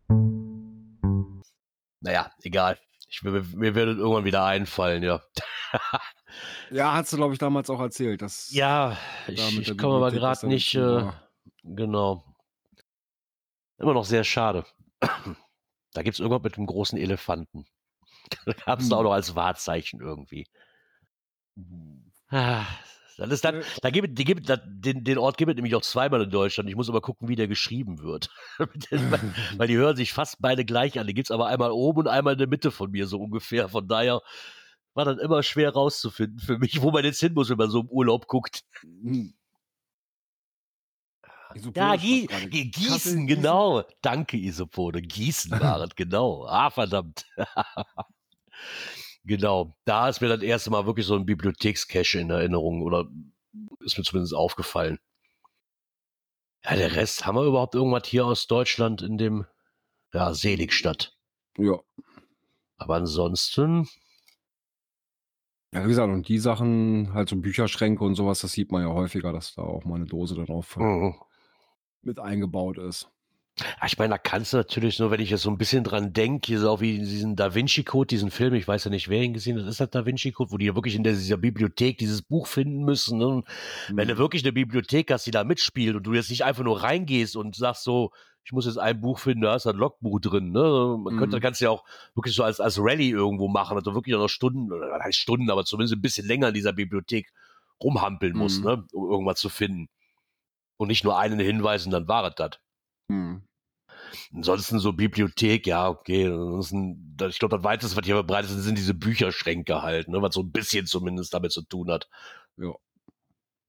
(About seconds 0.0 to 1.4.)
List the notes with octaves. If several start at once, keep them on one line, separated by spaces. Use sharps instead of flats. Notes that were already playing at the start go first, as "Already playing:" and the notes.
A2 A3
G2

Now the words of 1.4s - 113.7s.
Naja, egal. Ich, mir, mir wird irgendwann wieder einfallen, ja. Ja, hast du, glaube ich, damals auch erzählt. Dass Ja, ich, ich komme aber gerade nicht. Äh, genau. Immer noch sehr schade. Da gibt's irgendwas mit einem großen Elefanten. Hm. da auch noch als Wahrzeichen irgendwie. Ah, Das ist dann, da gibt, die gibt, da- den, den Ort gibt es nämlich auch zweimal in Deutschland. Ich muss aber gucken, wie der geschrieben wird. weil, die hören sich fast beide gleich an. Die gibt's aber einmal oben und einmal in der Mitte von mir, so ungefähr. Von daher war dann immer schwer rauszufinden für mich, wo man jetzt hin muss, wenn man so im Urlaub guckt. Isopor Ja, Gie gerade. Gie- Kassel, Gießen, genau. Danke, Isopode. Gießen war es, genau. Ah, verdammt. genau. Da ist mir das erste Mal wirklich so ein Bibliothekscache in Erinnerung oder ist mir zumindest aufgefallen. Ja, der Rest, haben wir überhaupt irgendwas hier aus Deutschland in dem, ja, Seligstadt? Ja. Aber ansonsten, ja, wie gesagt, und die Sachen, halt so Bücherschränke und sowas, das sieht man ja häufiger, dass da auch mal eine Dose auch mhm. mit eingebaut ist. Ich meine, da kannst du natürlich nur, wenn ich jetzt so ein bisschen dran denke, hier so auch wie diesen Da Vinci Code, diesen Film, ich weiß ja nicht, wer ihn gesehen hat, ist das Da Vinci Code, wo die ja wirklich in dieser Bibliothek dieses Buch finden müssen. Ne? Und Wenn du wirklich eine Bibliothek hast, die da mitspielt und du jetzt nicht einfach nur reingehst und sagst so, ich muss jetzt ein Buch finden, da ist ein Logbuch drin. Ne? Man könnte, Mhm. kannst du ja auch wirklich so als, als Rallye irgendwo machen, dass du wirklich noch Stunden, oder heißt Stunden, aber zumindest ein bisschen länger in dieser Bibliothek rumhampeln musst, Mhm. ne? um irgendwas zu finden. Und nicht nur einen hinweisen, dann war es das. Hm. Ansonsten so Bibliothek, ja, okay. Ansonsten, das- ich glaube, das weiteste, was hier verbreitet ist, sind diese Bücherschränke halt, ne, was so ein bisschen zumindest damit zu tun hat. Ja.